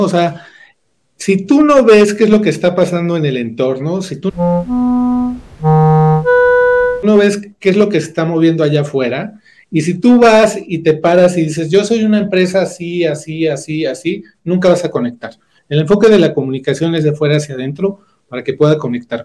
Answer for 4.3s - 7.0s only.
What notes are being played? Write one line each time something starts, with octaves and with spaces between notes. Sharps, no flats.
F3
B3
D#3
B4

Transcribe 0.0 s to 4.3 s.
O sea, si tú no ves qué es lo que está pasando en el entorno, si tú